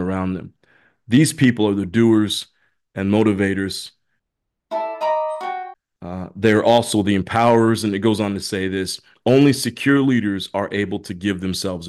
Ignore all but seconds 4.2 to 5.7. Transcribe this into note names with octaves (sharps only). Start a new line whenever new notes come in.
E4 A4 D5
D#5 A#5 B5 D6
F#4 G5